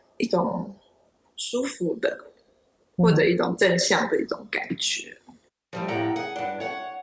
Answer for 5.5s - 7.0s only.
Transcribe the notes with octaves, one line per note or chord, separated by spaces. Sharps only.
F3 G3 A3
F2 A2 G4 F#5 A#5
G#4 F#5
G2 D4
C#5 F#5